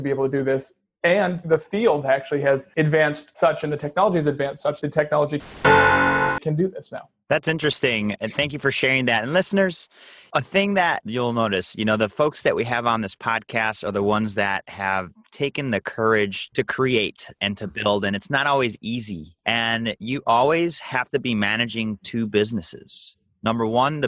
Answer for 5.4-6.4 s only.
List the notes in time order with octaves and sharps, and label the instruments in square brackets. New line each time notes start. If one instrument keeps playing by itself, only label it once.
[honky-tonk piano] F#1 A4